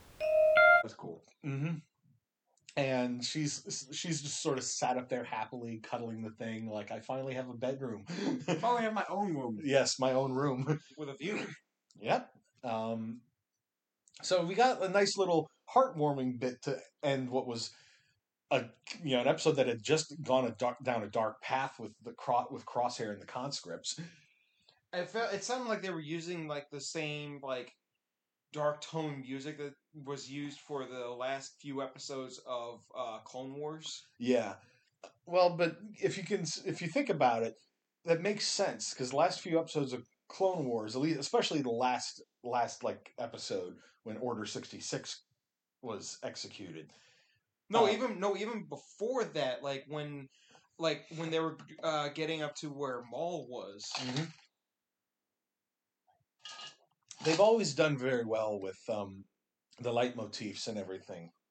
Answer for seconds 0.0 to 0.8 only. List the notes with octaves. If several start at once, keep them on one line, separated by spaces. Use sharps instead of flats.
D#5 E5
F5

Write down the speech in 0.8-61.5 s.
was cool. hmm And she's she's just sort of sat up there happily cuddling the thing, like I finally have a bedroom. I finally have my own room. yes, my own room. With a view. Yep. Um, so we got a nice little heartwarming bit to end what was a you know an episode that had just gone a dark, down a dark path with the cro- with Crosshair and the conscripts. It felt it sounded like they were using like the same like dark tone music that was used for the last few episodes of uh, Clone Wars. Yeah. Well, but if you can, if you think about it, that makes sense because the last few episodes of Clone Wars, at least, especially the last last like episode when Order sixty six was executed. No, Uh, even no, even before that, like when like when they were uh, getting up to where Maul was. They've always done very well with um, the leitmotifs and everything